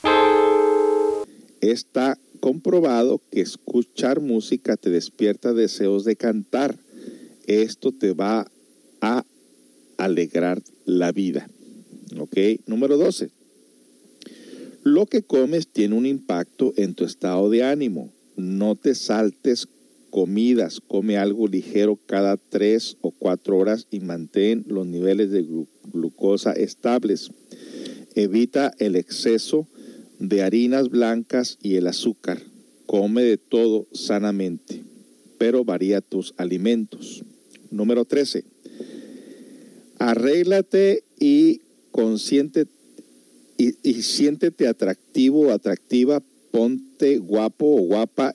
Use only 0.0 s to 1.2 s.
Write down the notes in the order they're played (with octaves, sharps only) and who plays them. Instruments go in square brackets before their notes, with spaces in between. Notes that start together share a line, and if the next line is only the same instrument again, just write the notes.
[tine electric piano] D#4 G#4 A4 C5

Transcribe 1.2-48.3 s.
Está comprobado que escuchar música te despierta deseos de cantar. Esto te va a alegrar la vida. ¿Ok? Número 12. Lo que comes tiene un impacto en tu estado de ánimo. No te saltes comidas, come algo ligero cada tres o cuatro horas y mantén los niveles de glucosa estables. Evita el exceso de harinas blancas y el azúcar. Come de todo sanamente, pero varía tus alimentos. Número 13 arréglate y consciente y, siéntete atractivo o atractiva, ponte guapo o guapa.